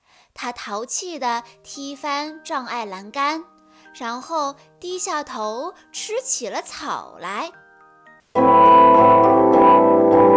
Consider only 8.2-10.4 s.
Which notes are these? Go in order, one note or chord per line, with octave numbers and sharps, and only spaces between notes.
A2 F#3 C4 E4 B4
A4
A2 F#3 C4 E4 A4
G4
A2 E3 G3 D4 E5
A2 E3 G3 D4